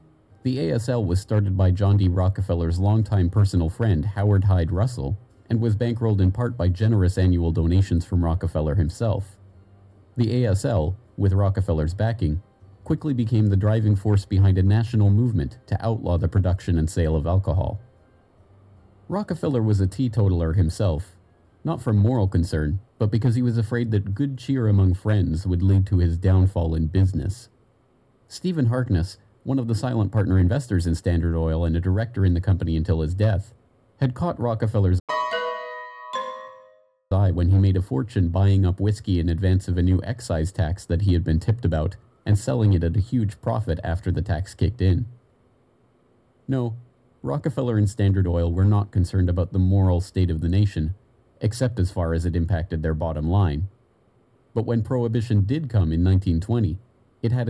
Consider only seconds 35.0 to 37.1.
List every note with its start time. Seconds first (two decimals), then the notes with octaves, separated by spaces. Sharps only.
35.09 D#5 B5 C#6
35.31 B4 E5
36.13 C5 C6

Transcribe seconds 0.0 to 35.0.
The ASL was started by John D. Rockefeller's longtime personal friend Howard Hyde Russell and was bankrolled in part by generous annual donations from Rockefeller himself. The ASL, with Rockefeller's backing, quickly became the driving force behind a national movement to outlaw the production and sale of alcohol. Rockefeller was a teetotaler himself, not from moral concern, but because he was afraid that good cheer among friends would lead to his downfall in business. Stephen Harkness, one of the silent partner investors in Standard Oil and a director in the company until his death, had caught Rockefeller's